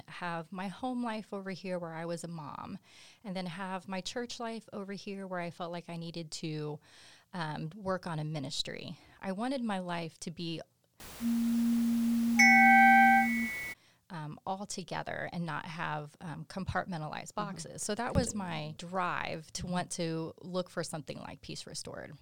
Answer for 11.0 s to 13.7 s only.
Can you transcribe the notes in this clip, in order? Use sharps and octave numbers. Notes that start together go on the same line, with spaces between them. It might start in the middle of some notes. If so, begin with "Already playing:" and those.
A#3
G5 B6 C#7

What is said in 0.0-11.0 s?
have my home life over here where I was a mom, and then have my church life over here where I felt like I needed to um, work on a ministry. I wanted my life to be